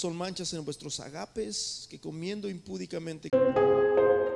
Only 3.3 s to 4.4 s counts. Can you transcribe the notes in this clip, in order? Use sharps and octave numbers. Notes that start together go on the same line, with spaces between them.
C4
G#4
C5